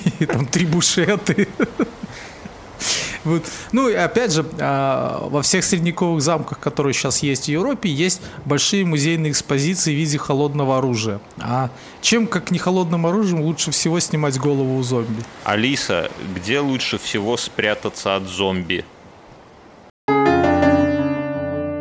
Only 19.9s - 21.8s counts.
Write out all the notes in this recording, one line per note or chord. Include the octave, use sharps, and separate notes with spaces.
C#3 G#4
F2 F4
F2 D4
C#3 D4
C#3
C#3
C#3
F2
D3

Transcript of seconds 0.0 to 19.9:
там трибушеты. Вот. Ну и опять же, а, во всех средневековых замках, которые сейчас есть в Европе, есть большие музейные экспозиции в виде холодного оружия. А чем, как не холодным оружием, лучше всего снимать голову у зомби? Алиса, где лучше всего спрятаться от зомби?